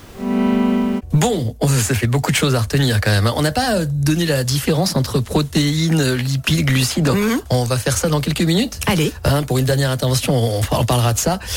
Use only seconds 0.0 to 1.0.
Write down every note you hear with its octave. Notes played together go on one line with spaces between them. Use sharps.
G3 A3 B3